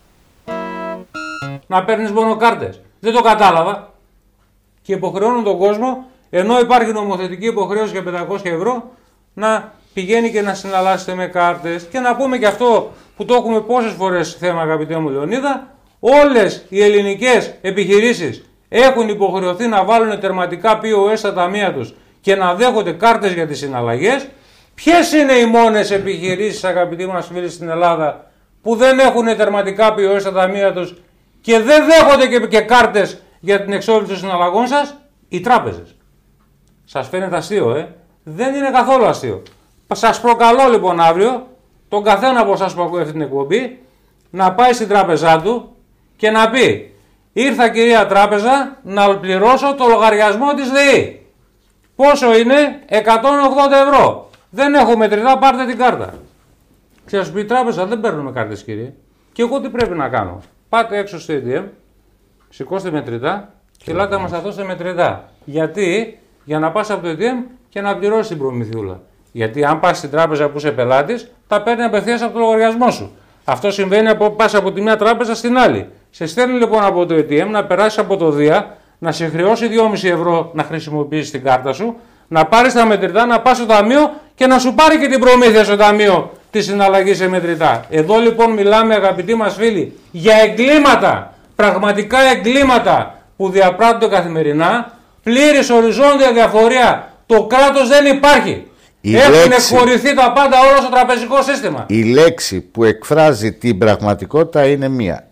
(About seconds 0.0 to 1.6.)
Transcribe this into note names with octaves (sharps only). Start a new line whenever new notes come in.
F#3 A#3 E4 E5
D#4 E6 F6
C#3